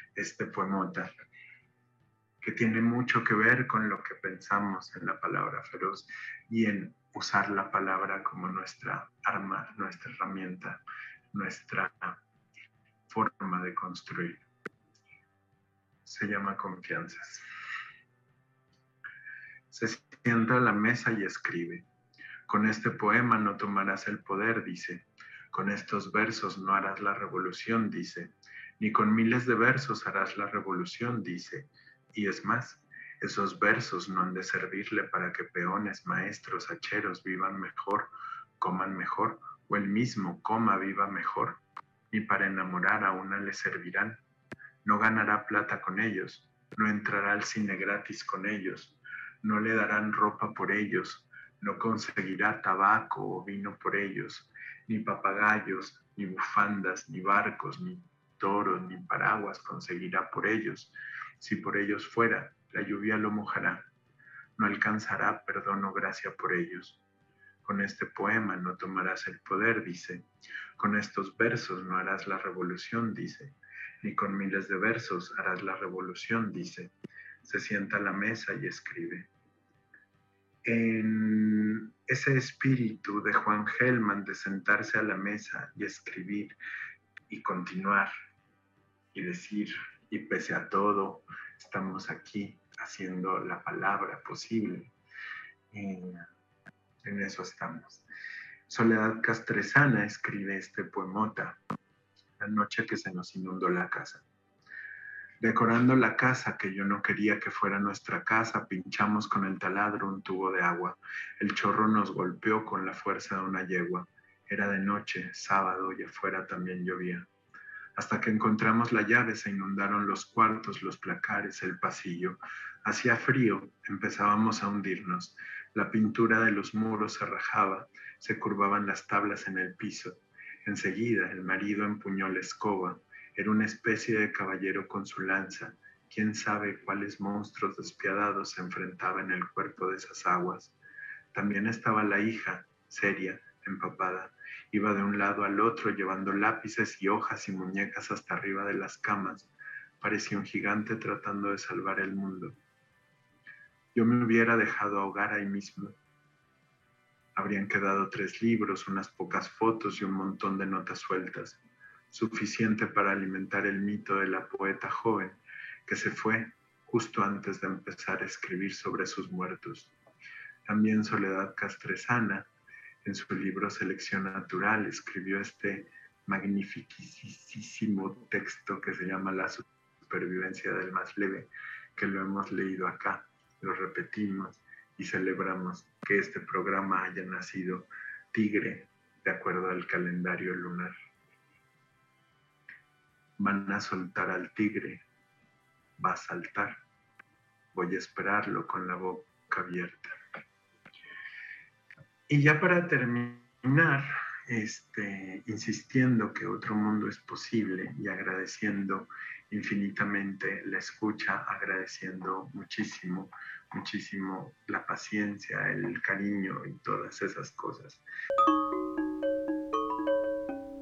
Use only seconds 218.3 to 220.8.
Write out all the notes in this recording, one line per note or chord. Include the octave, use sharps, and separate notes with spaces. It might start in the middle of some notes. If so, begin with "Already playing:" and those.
Already playing: C#5
D#6
D#4 C#6
F#4
D#4
C#5
D#4
A4 C#6
B5
D#4
C#5
C#5
C#4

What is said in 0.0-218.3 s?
este poemota que tiene mucho que ver con lo que pensamos en la palabra feroz y en usar la palabra como nuestra arma, nuestra herramienta, nuestra forma de construir. Se llama confianzas. Se sienta a la mesa y escribe. Con este poema no tomarás el poder, dice. Con estos versos no harás la revolución, dice. Ni con miles de versos harás la revolución, dice. Y es más, esos versos no han de servirle para que peones, maestros, hacheros vivan mejor, coman mejor, o el mismo coma, viva mejor, ni para enamorar a una le servirán. No ganará plata con ellos, no entrará al cine gratis con ellos, no le darán ropa por ellos, no conseguirá tabaco o vino por ellos, ni papagayos, ni bufandas, ni barcos, ni toros, ni paraguas conseguirá por ellos. Si por ellos fuera, la lluvia lo mojará. No alcanzará perdón o gracia por ellos. Con este poema no tomarás el poder, dice. Con estos versos no harás la revolución, dice. Ni con miles de versos harás la revolución, dice. Se sienta a la mesa y escribe en ese espíritu de Juan Gelman de sentarse a la mesa y escribir y continuar y decir, y pese a todo, estamos aquí haciendo la palabra posible. En, en eso estamos. Soledad Castresana escribe este poemota, La noche que se nos inundó la casa. Decorando la casa que yo no quería que fuera nuestra casa, pinchamos con el taladro un tubo de agua. El chorro nos golpeó con la fuerza de una yegua. Era de noche, sábado, y afuera también llovía. Hasta que encontramos la llave se inundaron los cuartos, los placares, el pasillo. Hacía frío, empezábamos a hundirnos. La pintura de los muros se rajaba, se curvaban las tablas en el piso. Enseguida el marido empuñó la escoba, era una especie de caballero con su lanza. Quién sabe cuáles monstruos despiadados se enfrentaban en el cuerpo de esas aguas. También estaba la hija, seria, empapada. Iba de un lado al otro llevando lápices y hojas y muñecas hasta arriba de las camas. Parecía un gigante tratando de salvar el mundo. Yo me hubiera dejado ahogar ahí mismo. Habrían quedado tres libros, unas pocas fotos y un montón de notas sueltas suficiente para alimentar el mito de la poeta joven que se fue justo antes de empezar a escribir sobre sus muertos. También Soledad Castresana, en su libro Selección Natural, escribió este magnificísimo texto que se llama La supervivencia del más leve, que lo hemos leído acá, lo repetimos y celebramos que este programa haya nacido tigre de acuerdo al calendario lunar van a soltar al tigre, va a saltar. Voy a esperarlo con la boca abierta. Y ya para terminar, este, insistiendo que otro mundo es posible y agradeciendo infinitamente la escucha, agradeciendo muchísimo, muchísimo la paciencia, el cariño y todas esas cosas.